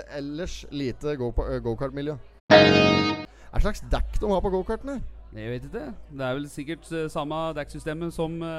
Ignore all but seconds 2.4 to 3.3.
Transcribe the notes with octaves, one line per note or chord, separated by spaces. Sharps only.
F#1 G#2 A#3 D#4 D#5 F5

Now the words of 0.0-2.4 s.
ellers lite go- gokartmiljø.